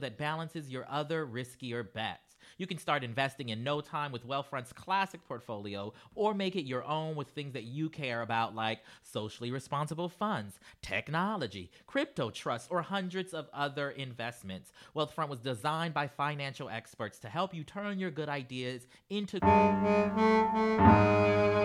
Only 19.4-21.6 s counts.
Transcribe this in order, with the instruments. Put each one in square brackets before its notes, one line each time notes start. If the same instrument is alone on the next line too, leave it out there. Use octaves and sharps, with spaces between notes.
[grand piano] G2 [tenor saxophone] G#3
[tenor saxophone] G#3
A3
A3
[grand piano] G2
[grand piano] G#2 [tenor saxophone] G#3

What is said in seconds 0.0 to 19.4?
that balances your other riskier bets. You can start investing in no time with Wealthfront's classic portfolio or make it your own with things that you care about like socially responsible funds, technology, crypto trusts, or hundreds of other investments. Wealthfront was designed by financial experts to help you turn your good ideas into